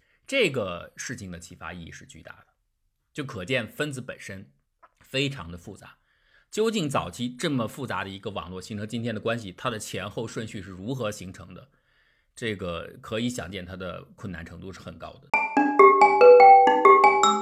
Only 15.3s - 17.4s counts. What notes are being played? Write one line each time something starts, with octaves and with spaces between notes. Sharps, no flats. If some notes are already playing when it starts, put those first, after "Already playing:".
A5
D4
G4
G#5
B4
G5
D#4
G4
G#5
E6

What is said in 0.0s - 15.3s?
这个事情的启发意义是巨大的。就可见分子本身非常的复杂。究竟早期这么复杂的一个网络形成今天的关系，它的前后顺序是如何形成的？这个可以想见，它的困难程度是很高的。